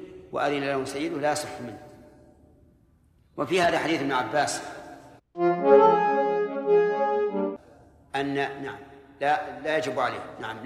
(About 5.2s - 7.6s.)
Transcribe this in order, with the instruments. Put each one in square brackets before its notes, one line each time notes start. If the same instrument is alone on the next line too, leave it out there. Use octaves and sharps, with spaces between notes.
[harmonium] F3 F4
G#3 C#4
G#4
F3 A4
G#4
G#3 C#4
F3
G#3 C#4
F3 G#4
G#3 C#4
A#2
G3 A#3 D4